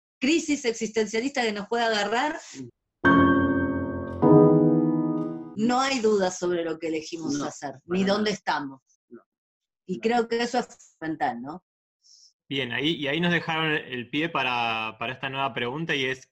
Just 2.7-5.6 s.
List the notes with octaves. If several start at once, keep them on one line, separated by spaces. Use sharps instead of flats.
F1 F#2 F3 C#6 G6
D#3 E3 B3 G#4